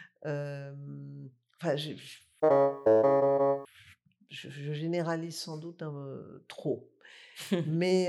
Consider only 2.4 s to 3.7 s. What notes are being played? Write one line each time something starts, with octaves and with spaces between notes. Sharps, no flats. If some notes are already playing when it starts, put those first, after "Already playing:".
D#3
C#3
A2
C#3
C#3
C#3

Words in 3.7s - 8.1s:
je, généralise sans doute trop. Mais